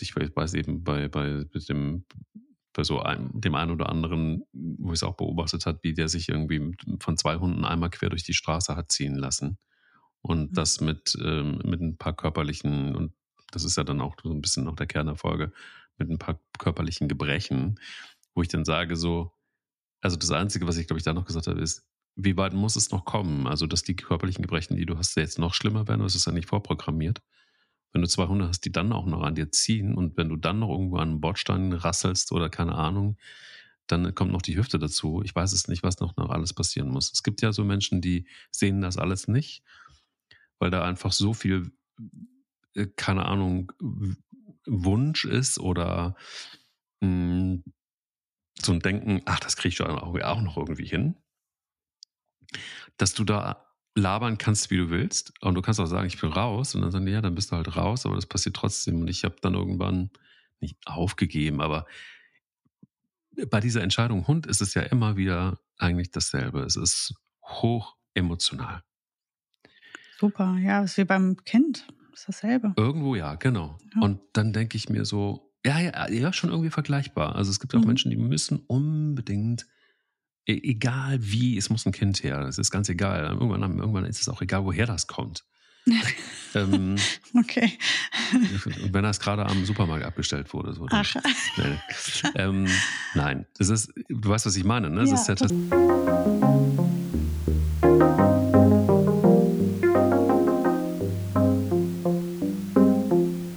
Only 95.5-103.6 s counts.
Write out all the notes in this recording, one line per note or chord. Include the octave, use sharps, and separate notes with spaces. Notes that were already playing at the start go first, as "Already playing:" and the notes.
Already playing: F3
F2 C#4 F4
C4 D#4
F2 C4 D#4
G#3
C#3 G#3 C4
F3
D#2
D#2
D#3 C#4 F4
C4 D#4
G2 C4 D#4
G2 G#3 C4
G#3
D#3 G3
G#3
F3 G3 A#3
G2
F4
G2 C4 D#4
A#3 C#4
F3 G#3 C4
G#3 C4
F3 C4 D#4
G2
G2 G#3 C4
F3
F3
G2
G2 G#3 C4
F3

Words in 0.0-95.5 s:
Ich weiß eben bei, bei mit dem bei so einem, dem einen oder anderen, wo ich es auch beobachtet hat, wie der sich irgendwie von zwei Hunden einmal quer durch die Straße hat ziehen lassen. Und mhm. das mit, ähm, mit ein paar körperlichen, und das ist ja dann auch so ein bisschen noch der Kernerfolge, mit ein paar körperlichen Gebrechen, wo ich dann sage so, also das Einzige, was ich glaube ich da noch gesagt habe, ist, wie weit muss es noch kommen? Also, dass die körperlichen Gebrechen, die du hast, jetzt noch schlimmer werden, das ist ja nicht vorprogrammiert. Wenn du zwei Hunde hast, die dann auch noch an dir ziehen und wenn du dann noch irgendwo an einem Bordstein rasselst oder keine Ahnung, dann kommt noch die Hüfte dazu. Ich weiß es nicht, was noch, noch alles passieren muss. Es gibt ja so Menschen, die sehen das alles nicht, weil da einfach so viel, äh, keine Ahnung, Wunsch ist oder mh, hm, so ein Denken, ach, das kriege ich auch noch irgendwie hin, dass du da labern kannst, wie du willst. Und du kannst auch sagen, ich bin raus. Und dann sagen die, ja, dann bist du halt raus, aber das passiert trotzdem. Und ich habe dann irgendwann nicht aufgegeben, aber bei dieser Entscheidung Hund ist es ja immer wieder eigentlich dasselbe. Es ist hoch emotional. Super, ja, ist wie beim Kind. Ist dasselbe. Irgendwo ja, genau. Ja. Und dann denke ich mir so, ja, ja, ja, schon irgendwie vergleichbar. Also es gibt auch mhm. Menschen, die müssen unbedingt egal wie, es muss ein Kind her. Das ist ganz egal. Irgendwann, irgendwann ist es auch egal, woher das kommt. ähm, okay. Und wenn das gerade am Supermarkt abgestellt wurde. So, Ach. Nee. Ähm, nein, das ist, du weißt, was ich meine. Ne? Das ja, ist ja total.